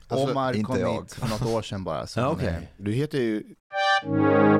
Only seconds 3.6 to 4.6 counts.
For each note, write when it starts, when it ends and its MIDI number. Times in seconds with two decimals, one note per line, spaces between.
3.73 3.97 74
3.73 3.97 79
4.04 4.56 44
4.04 4.56 51
4.04 4.56 61